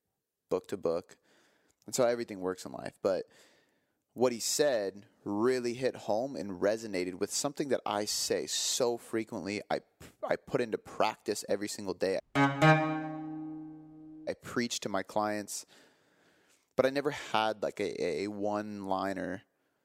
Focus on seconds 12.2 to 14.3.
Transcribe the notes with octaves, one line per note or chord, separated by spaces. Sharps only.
C#3
D#3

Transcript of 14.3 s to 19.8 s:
I preach to my clients, but I never had like a, a one liner